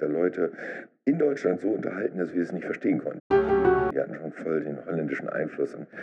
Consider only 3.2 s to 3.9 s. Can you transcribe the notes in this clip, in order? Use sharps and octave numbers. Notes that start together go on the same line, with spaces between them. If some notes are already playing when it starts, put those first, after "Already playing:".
C#2 C#3 F#3 A3 C#4 G4
G4
F#4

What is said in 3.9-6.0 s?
Die hatten schon voll den holländischen Einfluss und